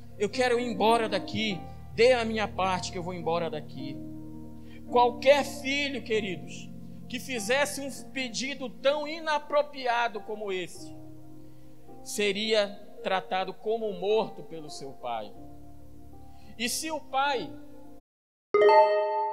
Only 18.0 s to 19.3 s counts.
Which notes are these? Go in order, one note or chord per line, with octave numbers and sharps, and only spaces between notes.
G#4
D#5
A5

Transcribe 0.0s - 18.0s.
Eu quero ir embora daqui. Dê a minha parte que eu vou embora daqui. Qualquer filho, queridos, que fizesse um pedido tão inapropriado como esse, seria tratado como morto pelo seu pai. E se o pai